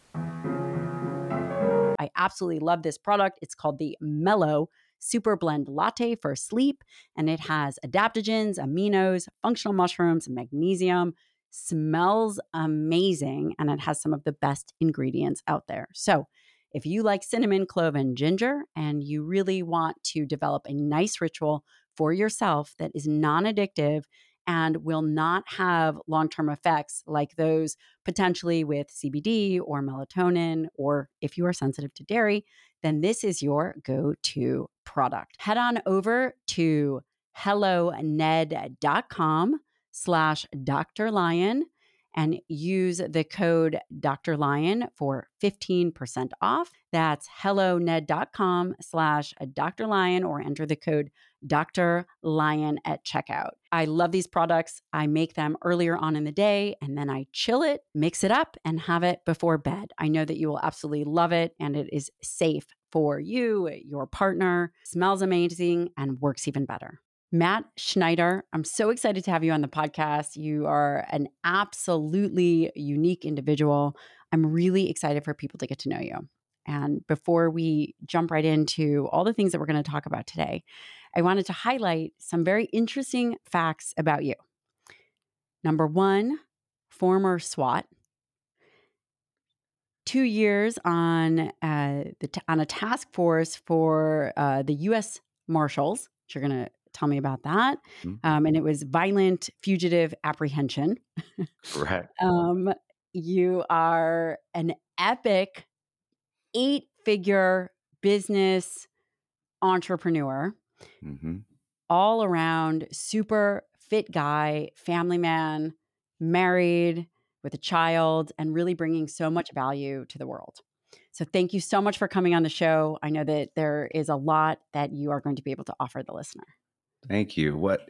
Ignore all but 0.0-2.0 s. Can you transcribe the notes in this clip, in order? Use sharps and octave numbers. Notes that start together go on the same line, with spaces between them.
E2
C#3 F3
E2
C#3 F3
F2 E5
C#5
C#3 G3 A#3
A#4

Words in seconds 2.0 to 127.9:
I absolutely love this product. It's called the Mellow super blend latte for sleep, and it has adaptogens, aminos, functional mushrooms, magnesium. Smells amazing, and it has some of the best ingredients out there. So, if you like cinnamon, clove, and ginger, and you really want to develop a nice ritual for yourself that is non addictive and will not have long term effects like those potentially with CBD or melatonin, or if you are sensitive to dairy, then this is your go to product. Head on over to helloned.com slash Dr. Lyon and use the code Dr. Lyon for 15% off. That's helloned.com slash Dr. Lyon or enter the code Dr. Lyon at checkout. I love these products. I make them earlier on in the day and then I chill it, mix it up, and have it before bed. I know that you will absolutely love it and it is safe for you, your partner, smells amazing, and works even better. Matt Schneider, I'm so excited to have you on the podcast. You are an absolutely unique individual. I'm really excited for people to get to know you. And before we jump right into all the things that we're going to talk about today, I wanted to highlight some very interesting facts about you. Number one, former SWAT. two years on uh, the t- on a task force for uh, the U.S. Marshals. Which you're going to tell me about that. Mm-hmm. Um, and it was violent fugitive apprehension. Correct. um, you are an epic eight figure business entrepreneur, mm-hmm. all around super fit guy, family man, married with a child, and really bringing so much value to the world. So, thank you so much for coming on the show. I know that there is a lot that you are going to be able to offer the listener. Thank you. What